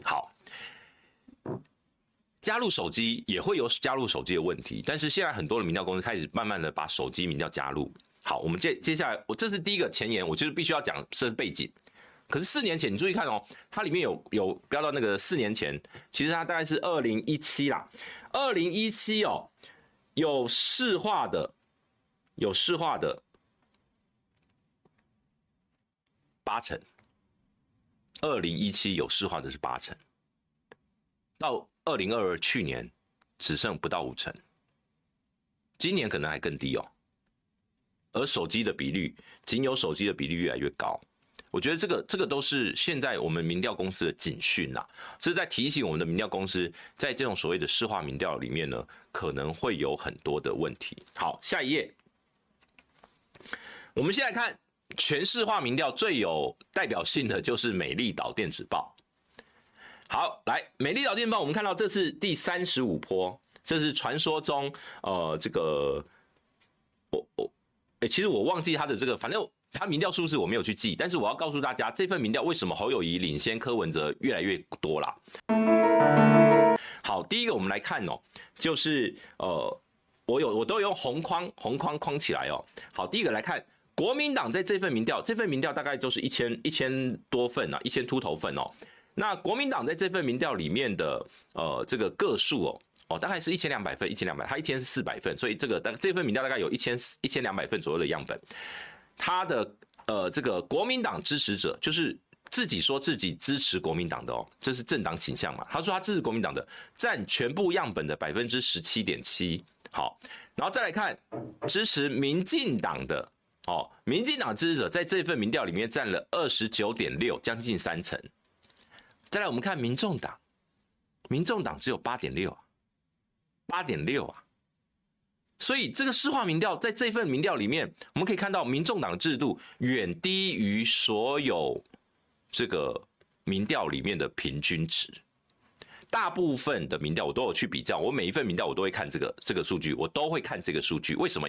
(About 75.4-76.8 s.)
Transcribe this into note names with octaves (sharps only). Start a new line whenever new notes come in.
A3
E4
A#4
D3
A3
E4
A#4